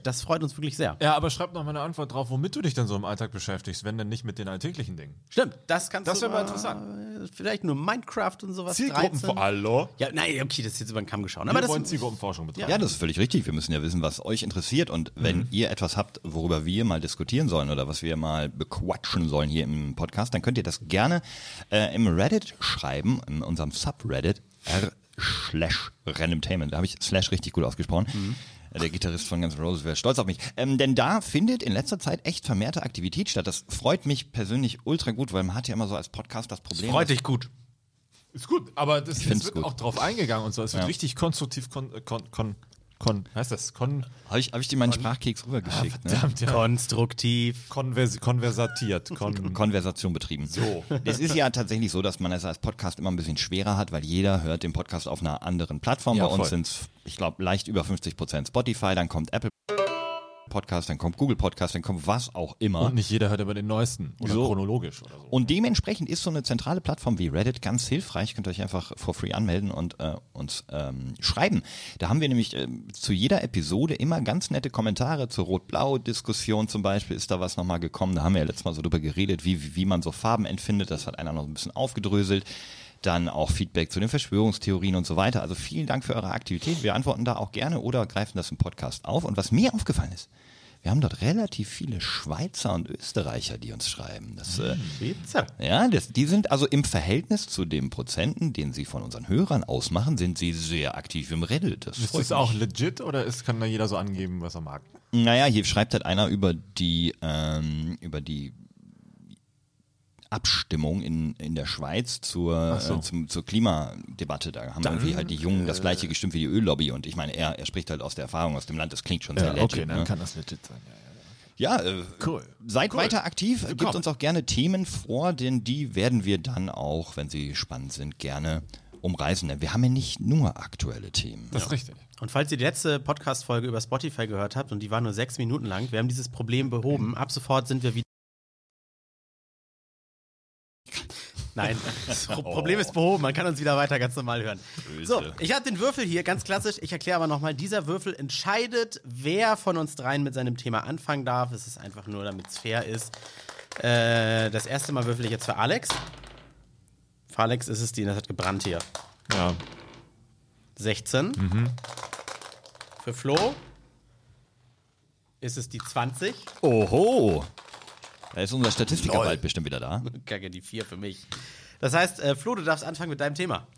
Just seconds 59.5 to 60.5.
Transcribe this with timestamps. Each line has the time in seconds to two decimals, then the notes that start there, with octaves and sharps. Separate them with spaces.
59.69 G#3
59.78 G3
59.87 E4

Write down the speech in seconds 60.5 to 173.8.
Podcast, dann kommt Google Podcast, dann kommt was auch immer. und nicht jeder hört aber den neuesten oder So. chronologisch oder so. Und dementsprechend ist so eine zentrale Plattform wie Reddit ganz hilfreich. Könnt ihr euch einfach for free anmelden und äh, uns ähm, schreiben. Da haben wir nämlich ähm, zu jeder Episode immer ganz nette Kommentare zur Rot-Blau-Diskussion zum Beispiel. Ist da was nochmal gekommen? Da haben wir ja letztes Mal so drüber geredet, wie, wie, wie man so Farben empfindet. Das hat einer noch ein bisschen aufgedröselt. Dann auch Feedback zu den Verschwörungstheorien und so weiter. Also vielen Dank für eure Aktivität. Wir antworten da auch gerne oder greifen das im Podcast auf. Und was mir aufgefallen ist, wir haben dort relativ viele Schweizer und Österreicher, die uns schreiben. Das, äh, Witze. ja, das, die sind also im Verhältnis zu den Prozenten, den sie von unseren Hörern ausmachen, sind sie sehr aktiv im Reddit. Das ist das auch legit oder ist, kann da jeder so angeben, was er mag? Naja, hier schreibt halt einer über die, ähm, über die Abstimmung in, in der Schweiz zur, so. äh, zum, zur Klimadebatte. Da haben irgendwie halt die Jungen das gleiche gestimmt wie die Öllobby. Und ich meine, er, er spricht halt aus der Erfahrung aus dem Land. Das klingt schon sehr legit. ne? das legit sein. Ja, ja. Ja, äh, Cool. seid Cool. weiter aktiv, Willkommen. gebt uns auch gerne Themen vor, denn die werden wir dann auch, wenn sie spannend sind, gerne umreißen. Denn wir haben ja nicht nur aktuelle Themen. Das ist richtig. Und falls ihr die letzte Podcast-Folge über Spotify gehört habt und die war nur sechs Minuten lang, wir haben dieses Problem behoben. Ab sofort sind wir wieder. Nein, das Problem ist behoben. Man kann uns wieder weiter ganz normal hören. So, ich habe den Würfel hier, ganz klassisch. Ich erkläre aber nochmal, dieser Würfel entscheidet, wer von uns dreien mit seinem Thema anfangen darf. Es ist einfach nur, damit es fair ist. Äh, das erste Mal würfel ich jetzt für Alex. Für Alex ist es die, das hat gebrannt hier. Ja. 16. Für Flo ist es die 20. Oho. Da ist unser Statistiker bald bestimmt wieder da. Kacke, die 4 für mich. Das heißt, äh, Flo, du darfst anfangen mit deinem Thema.